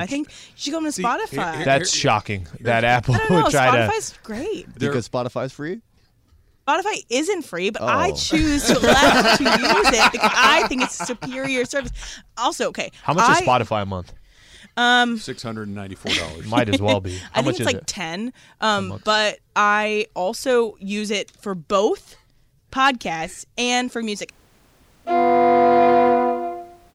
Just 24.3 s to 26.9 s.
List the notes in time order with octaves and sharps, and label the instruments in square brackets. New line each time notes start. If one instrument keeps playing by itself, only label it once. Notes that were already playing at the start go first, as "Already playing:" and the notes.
[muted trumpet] B3 [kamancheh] F4